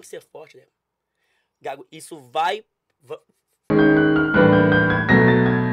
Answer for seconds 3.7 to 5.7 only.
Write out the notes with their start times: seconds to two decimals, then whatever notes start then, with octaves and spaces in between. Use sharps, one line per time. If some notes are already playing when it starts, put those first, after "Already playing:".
Already playing: D#3 G#3 C#4
3.79 G6
3.97 F#6
4.16 F6
4.34 A2 E3 G3 A#3 D4 F#6
4.53 G6
4.72 G6
4.90 G#6
5.09 B2 F#3 A3 A#6
5.28 A6
5.46 G#6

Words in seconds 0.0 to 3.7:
que ser forte, né? Gago, isso vai, vai,